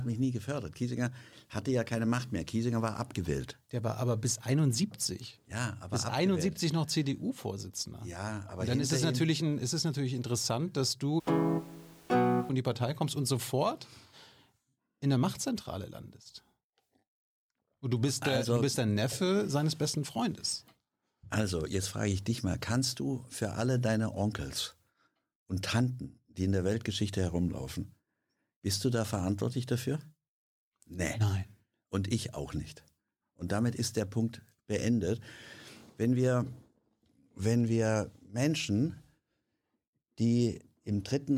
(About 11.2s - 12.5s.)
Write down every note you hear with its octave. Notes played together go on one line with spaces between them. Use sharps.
C#2 C#3 E3
B2 F#3 B3 F#4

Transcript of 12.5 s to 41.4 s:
in die Partei kommst und sofort in der Machtzentrale landest. Und du bist der, Also- du bist der Neffe seines besten Freundes. Also, jetzt frage ich dich mal, kannst du für alle deine Onkels und Tanten, die in der Weltgeschichte herumlaufen, bist du da verantwortlich dafür? Nee. Nein. Und ich auch nicht. Und damit ist der Punkt beendet. Wenn wir, wenn wir Menschen, die im Dritten